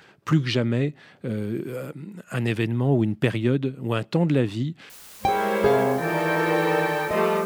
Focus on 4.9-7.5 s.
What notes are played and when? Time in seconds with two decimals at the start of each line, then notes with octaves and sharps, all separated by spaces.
5.25 G3 G#3 E4 G#4 A#4 C5 C#5 G5
5.64 C3 G#4 F5
6.00 D#3 E3 F4 A4 A#4 D5 G5
7.11 F3 G3 A3 D#5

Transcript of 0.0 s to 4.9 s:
plus que jamais euh, un événement ou une période ou un temps de la vie